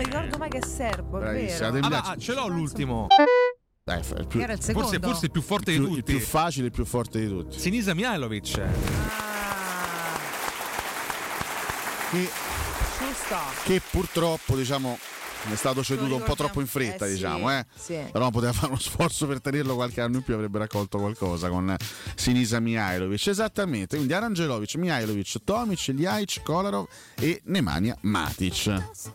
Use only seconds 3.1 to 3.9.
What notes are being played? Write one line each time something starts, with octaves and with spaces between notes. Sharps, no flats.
G5
D4
B4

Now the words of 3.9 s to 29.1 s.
Eh, fa- il più, Era il secondo. Forse, forse il più forte di più- il tutti. più facile e il più forte di tutti. Sinisa Mihailovic. Che, Giusto. che purtroppo, diciamo. È stato ceduto un po' troppo in fretta, Eh diciamo, eh. sì. Però poteva fare uno sforzo per tenerlo qualche anno in più, avrebbe raccolto qualcosa con Sinisa Mihailovic. Esattamente, quindi Arangelovic, Mihailovic, Tomic, Ljajic, Kolarov e Nemanja Matic.